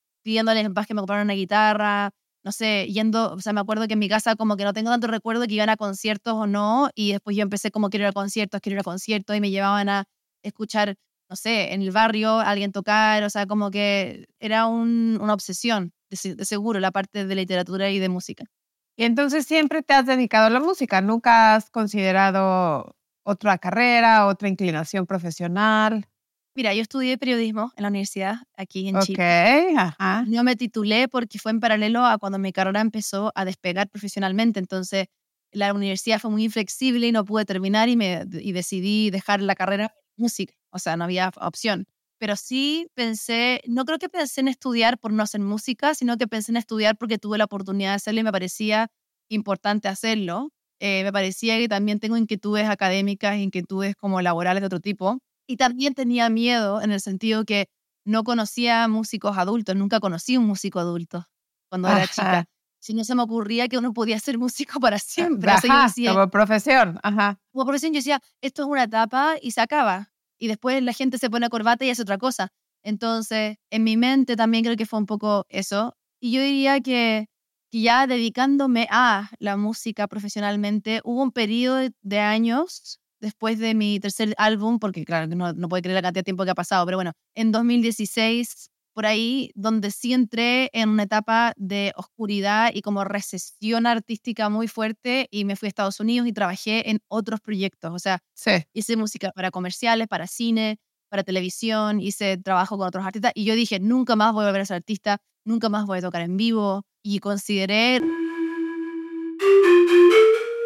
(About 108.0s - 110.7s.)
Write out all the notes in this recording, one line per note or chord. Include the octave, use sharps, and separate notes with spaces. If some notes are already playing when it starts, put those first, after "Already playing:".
Already playing: E4
G4
F4
F4
A4
A#4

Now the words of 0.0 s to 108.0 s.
pidiéndoles en paz que me compraran una guitarra, no sé, yendo, o sea, me acuerdo que en mi casa como que no tengo tanto recuerdo que iban a conciertos o no, y después yo empecé como quiero ir a conciertos, quiero ir a conciertos, y me llevaban a escuchar, no sé, en el barrio alguien tocar, o sea, como que era un- una obsesión, de, de seguro, la parte de literatura y de música. Y entonces siempre te has dedicado a la música, nunca has considerado otra carrera, otra inclinación profesional. Mira, yo estudié periodismo en la universidad aquí en Ok, Chile. ajá. No me titulé porque fue en paralelo a cuando mi carrera empezó a despegar profesionalmente. Entonces, la universidad fue muy inflexible y no pude terminar y, me, y decidí dejar la carrera música. O sea, no había opción. Pero sí pensé, no creo que pensé en estudiar por no hacer música, sino que pensé en estudiar porque tuve la oportunidad de hacerlo y me parecía importante hacerlo. Eh, me parecía que también tengo inquietudes académicas, inquietudes como laborales de otro tipo. Y también tenía miedo en el sentido que no conocía músicos adultos, nunca conocí un músico adulto cuando era Ajá. chica. Si no se me ocurría que uno podía ser músico para siempre. O sea, yo Ajá, decía, como profesión, ajá. como profesión, yo decía, esto es una etapa y se acaba. Y después la gente se pone corbata y hace otra cosa. Entonces, en mi mente también creo que fue un poco eso. Y yo diría que, que ya dedicándome a la música profesionalmente, hubo un periodo de años después de mi tercer álbum, porque claro, no, no puedo creer la cantidad de tiempo que ha pasado, pero bueno, en 2016, por ahí, donde sí entré en una etapa de oscuridad y como recesión artística muy fuerte y me fui a Estados Unidos y trabajé en otros proyectos, o sea, Sí. hice música para comerciales, para cine, para televisión, hice trabajo con otros artistas y yo dije, nunca más voy a volver a ser artista, nunca más voy a tocar en vivo y consideré